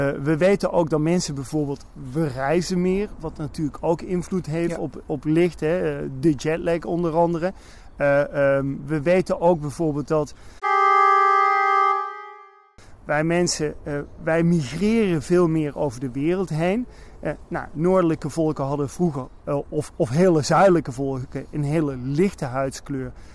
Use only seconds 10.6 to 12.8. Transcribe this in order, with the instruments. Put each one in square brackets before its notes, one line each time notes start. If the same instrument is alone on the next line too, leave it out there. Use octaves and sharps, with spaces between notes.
[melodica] G4 G#4